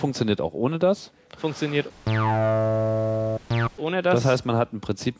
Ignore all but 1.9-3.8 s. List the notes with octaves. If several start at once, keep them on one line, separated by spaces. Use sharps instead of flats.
A2
A#2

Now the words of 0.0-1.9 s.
funktioniert auch ohne das? funktioniert